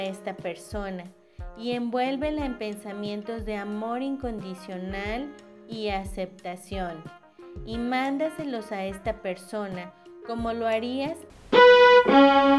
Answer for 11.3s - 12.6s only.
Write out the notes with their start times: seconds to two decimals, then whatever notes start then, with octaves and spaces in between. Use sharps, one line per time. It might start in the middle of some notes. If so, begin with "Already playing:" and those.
11.53 B4
12.10 C#4